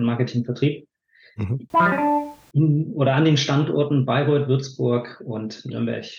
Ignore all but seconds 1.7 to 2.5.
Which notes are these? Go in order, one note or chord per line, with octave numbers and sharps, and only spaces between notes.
E4
F3
G3
C#4
D4